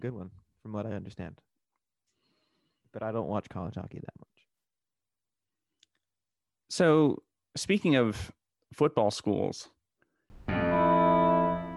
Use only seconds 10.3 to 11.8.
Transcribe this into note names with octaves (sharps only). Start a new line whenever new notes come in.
F2
E4